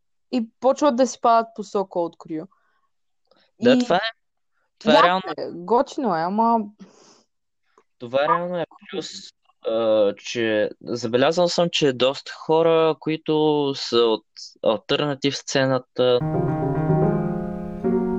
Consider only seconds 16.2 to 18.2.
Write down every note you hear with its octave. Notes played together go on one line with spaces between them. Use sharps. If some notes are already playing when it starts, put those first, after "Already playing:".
D#3
C#3 F3
D#3
C#3
D#3
D#3 F#3
F3 G#3
F#3 A#3